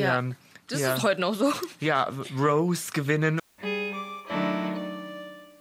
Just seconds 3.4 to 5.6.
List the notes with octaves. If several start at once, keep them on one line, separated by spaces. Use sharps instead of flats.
G3 G#4
D6
D#3 F#3 A3 D4 E4
D5